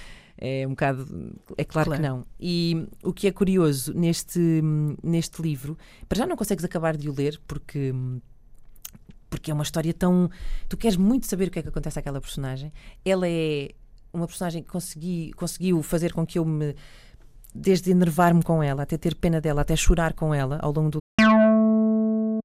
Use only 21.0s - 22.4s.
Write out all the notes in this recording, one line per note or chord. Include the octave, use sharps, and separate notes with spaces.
A3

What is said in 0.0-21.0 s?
É um bocado. É claro, claro, que não. E o que é curioso neste, neste livro, para já não consegues acabar de o ler, porque. Porque é uma história tão. Tu queres muito saber o que é que acontece àquela personagem. Ela é uma personagem que consegui, conseguiu fazer com que eu me desde enervar-me com ela, até ter pena dela, até chorar com ela ao longo do